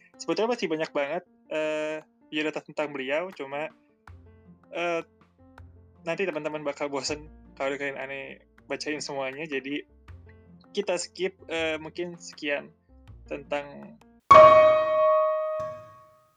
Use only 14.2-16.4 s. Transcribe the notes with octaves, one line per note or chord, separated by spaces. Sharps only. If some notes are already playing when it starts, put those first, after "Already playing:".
D#5 C#6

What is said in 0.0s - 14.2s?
Sebetulnya masih banyak banget uh, biodata tentang beliau, cuma uh, nanti teman-teman bakal bosen kalau kalian aneh bacain semuanya, jadi kita skip uh, mungkin sekian tentang